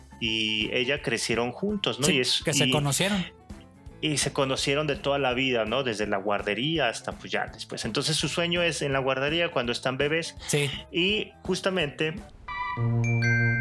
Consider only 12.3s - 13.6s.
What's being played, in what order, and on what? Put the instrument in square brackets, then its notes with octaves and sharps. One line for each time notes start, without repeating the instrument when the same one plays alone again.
[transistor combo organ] B5 D6
A#2
[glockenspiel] D7
G6 C7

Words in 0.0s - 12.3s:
y ella crecieron juntos, ¿no? Sí, y es, que se y- conocieron. Y se conocieron de toda la vida, ¿no? Desde la guardería hasta pues ya después. Entonces su sueño es en la guardería cuando están bebés Sí, y justamente